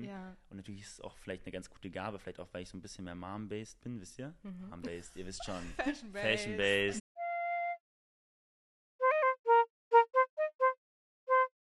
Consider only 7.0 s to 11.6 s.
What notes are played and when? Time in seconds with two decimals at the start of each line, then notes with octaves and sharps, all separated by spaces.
7.17 F5
9.01 C5
9.11 D#5
9.23 C5
9.46 A#4
9.92 A#4
10.14 C5
10.38 D#5
10.60 C5
11.28 C5